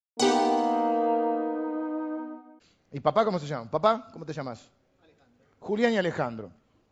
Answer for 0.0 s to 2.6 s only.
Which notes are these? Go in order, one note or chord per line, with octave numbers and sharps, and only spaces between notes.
A#3 B3 D#4 G4 F#5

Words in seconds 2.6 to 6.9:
¿Y papá cómo se llama? Papá, ¿cómo te llamas? Alejandro. Julián y Alejandro.